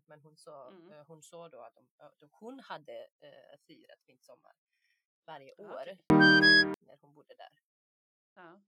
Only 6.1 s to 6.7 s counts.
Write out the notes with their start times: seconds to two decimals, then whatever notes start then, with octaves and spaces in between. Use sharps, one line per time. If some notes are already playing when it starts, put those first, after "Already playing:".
Already playing: D#3 G3 A#3 D#4
6.20 G6
6.42 G#6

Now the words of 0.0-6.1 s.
Men hon sa, Mm. eh, hon sa då att de, hon hade eh, firat midsommar varje Ja, år okej.